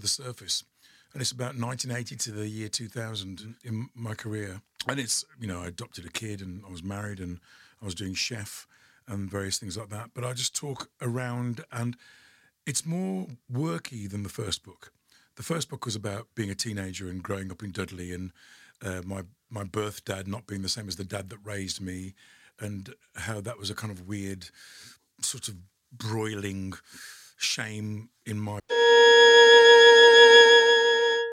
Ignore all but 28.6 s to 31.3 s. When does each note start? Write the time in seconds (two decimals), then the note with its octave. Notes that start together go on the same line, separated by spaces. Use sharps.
28.75 A#4 G#6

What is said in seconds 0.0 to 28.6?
the Surface, and it's about 1980 to the year 2000 in my career. And it's, you know, I adopted a kid and I was married and I was doing chef and various things like that. But I just talk around, and it's more worky than the first book. The first book was about being a teenager and growing up in Dudley and uh, my my birth dad not being the same as the dad that raised me, and how that was a kind of weird, sort of broiling shame in my